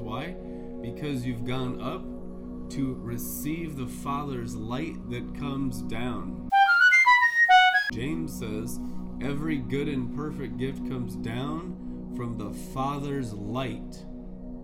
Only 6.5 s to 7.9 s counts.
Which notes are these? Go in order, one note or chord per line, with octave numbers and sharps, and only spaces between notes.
G5
F6
F#6
C7
B5
A#6
F#5
G#6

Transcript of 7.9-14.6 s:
James says, Every good and perfect gift comes down from the Father's light.